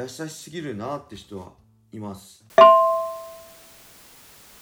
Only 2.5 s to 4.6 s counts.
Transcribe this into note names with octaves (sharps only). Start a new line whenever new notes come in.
E5 C6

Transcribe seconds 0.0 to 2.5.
優しすぎるなって人はいます。